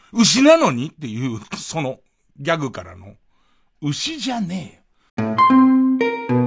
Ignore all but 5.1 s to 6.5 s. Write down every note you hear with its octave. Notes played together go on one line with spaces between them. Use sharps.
A2
C6
C4
A#4
B2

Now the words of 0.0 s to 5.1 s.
牛なのに？っていう、そのギャグからの、牛じゃねえよ。